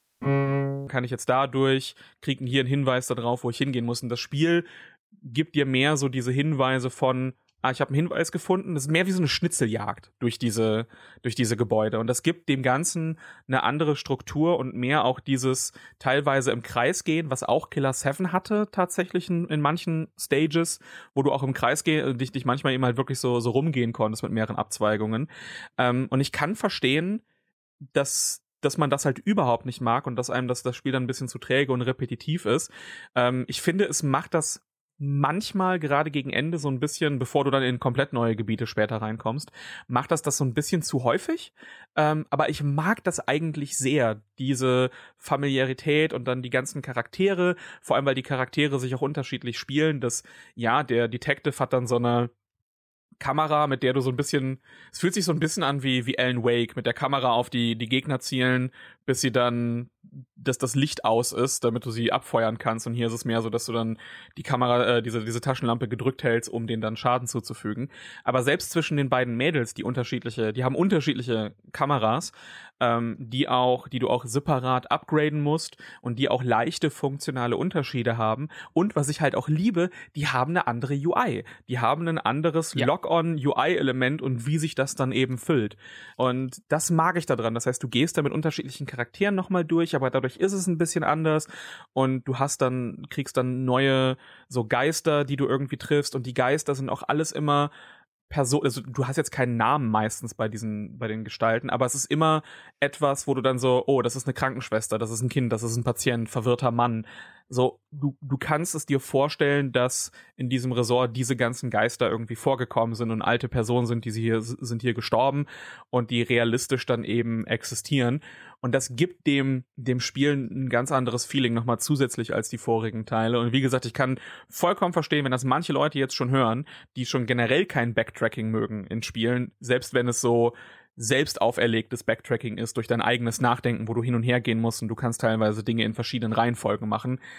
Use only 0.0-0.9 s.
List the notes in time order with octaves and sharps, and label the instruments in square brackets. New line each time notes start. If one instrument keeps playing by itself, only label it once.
[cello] C#3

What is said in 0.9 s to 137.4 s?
kann ich jetzt da durch, kriegen hier einen Hinweis darauf, wo ich hingehen muss. Und das Spiel gibt dir mehr so diese Hinweise von, ah, ich habe einen Hinweis gefunden. Das ist mehr wie so eine Schnitzeljagd durch diese, durch diese Gebäude. Und das gibt dem Ganzen eine andere Struktur und mehr auch dieses teilweise im Kreis gehen, was auch Killer 7 hatte, tatsächlich in, in manchen Stages, wo du auch im Kreis gehen, dich, dich manchmal eben halt wirklich so, so rumgehen konntest mit mehreren Abzweigungen. Ähm, und ich kann verstehen, dass dass man das halt überhaupt nicht mag und dass einem das, das Spiel dann ein bisschen zu träge und repetitiv ist. Ähm, ich finde, es macht das manchmal gerade gegen Ende so ein bisschen, bevor du dann in komplett neue Gebiete später reinkommst, macht das das so ein bisschen zu häufig. Ähm, aber ich mag das eigentlich sehr, diese Familiarität und dann die ganzen Charaktere, vor allem weil die Charaktere sich auch unterschiedlich spielen. Das, ja, der Detective hat dann so eine Kamera, mit der du so ein bisschen, es fühlt sich so ein bisschen an wie, wie Alan Wake, mit der Kamera auf die, die Gegner zielen, bis sie dann, dass das Licht aus ist, damit du sie abfeuern kannst. Und hier ist es mehr so, dass du dann die Kamera, äh, diese, diese Taschenlampe gedrückt hältst, um denen dann Schaden zuzufügen. Aber selbst zwischen den beiden Mädels, die unterschiedliche, die haben unterschiedliche Kameras, ähm, die auch, die du auch separat upgraden musst und die auch leichte funktionale Unterschiede haben. Und was ich halt auch liebe, die haben eine andere UI. Die haben ein anderes ja. Lock-on-UI-Element und wie sich das dann eben füllt. Und das mag ich daran. Das heißt, du gehst da mit unterschiedlichen Charakteren nochmal durch, aber dadurch ist es ein bisschen anders und du hast dann, kriegst dann neue so Geister, die du irgendwie triffst und die Geister sind auch alles immer Person, also du hast jetzt keinen Namen meistens bei diesen, bei den Gestalten, aber es ist immer etwas, wo du dann so, oh, das ist eine Krankenschwester, das ist ein Kind, das ist ein Patient, verwirrter Mann. So, du, du kannst es dir vorstellen, dass in diesem Resort diese ganzen Geister irgendwie vorgekommen sind und alte Personen sind, die sie hier, sind hier gestorben und die realistisch dann eben existieren. Und das gibt dem, dem Spiel ein ganz anderes Feeling nochmal zusätzlich als die vorigen Teile. Und wie gesagt, ich kann vollkommen verstehen, wenn das manche Leute jetzt schon hören, die schon generell kein Backtracking mögen in Spielen, selbst wenn es so selbst auferlegtes Backtracking ist durch dein eigenes Nachdenken, wo du hin und her gehen musst und du kannst teilweise Dinge in verschiedenen Reihenfolgen machen.